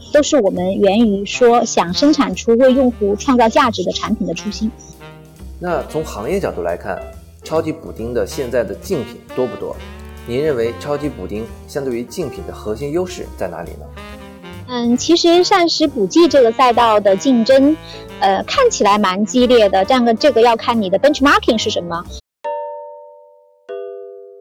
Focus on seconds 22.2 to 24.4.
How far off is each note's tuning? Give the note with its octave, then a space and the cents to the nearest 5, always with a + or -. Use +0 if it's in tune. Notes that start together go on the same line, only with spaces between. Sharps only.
B4 +0 D5 +0 A#5 -30
G4 +30 B4 +0 E5 +25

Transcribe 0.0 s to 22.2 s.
都是我们源于说想生产出为用户创造价值的产品的初心。那从行业角度来看，超级补丁的现在的竞品多不多？您认为超级补丁相对于竞品的核心优势在哪里呢？嗯，其实膳食补剂这个赛道的竞争。呃，看起来蛮激烈的，这样的这个要看你的 benchmarking 是什么。